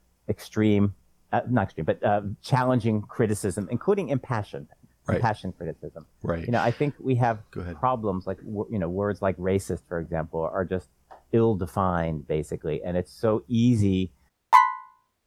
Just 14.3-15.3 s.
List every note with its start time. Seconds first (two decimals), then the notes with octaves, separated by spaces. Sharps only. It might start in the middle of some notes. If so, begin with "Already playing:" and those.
14.53 A5 B5 C6 F#6 B6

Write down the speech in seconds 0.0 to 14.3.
extreme, uh, not extreme, but uh, challenging criticism, including impassioned, Right. impassioned criticism. Right. You know, I think we have problems like you know words like racist, for example, are just ill-defined, basically, and it's so easy